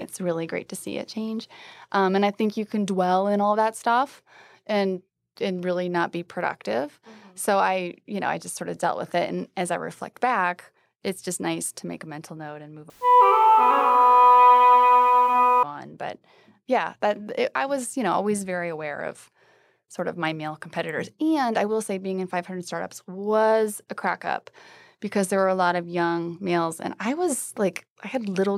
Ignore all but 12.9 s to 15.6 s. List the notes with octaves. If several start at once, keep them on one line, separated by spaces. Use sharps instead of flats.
B4
G4
A4
B3
C#4
B3
B3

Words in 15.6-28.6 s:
on. But yeah, that it, I was, you know, always very aware of sort of my male competitors. And I will say, being in 500 startups was a crack up because there were a lot of young males, and I was like, I had little